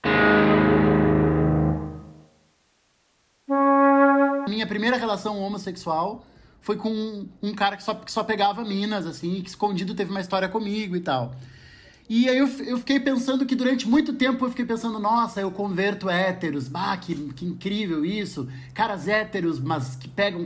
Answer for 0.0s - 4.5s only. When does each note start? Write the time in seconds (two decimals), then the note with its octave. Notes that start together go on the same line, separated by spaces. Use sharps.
0.05 D#2 G#3
3.48 C#4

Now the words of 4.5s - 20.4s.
minha primeira relação homossexual foi com um, um cara que só, que só pegava minas, assim, que escondido teve uma história comigo e tal. E aí eu, eu fiquei pensando que durante muito tempo eu fiquei pensando, nossa, eu converto héteros, bah, que, que incrível isso, caras héteros, mas que pegam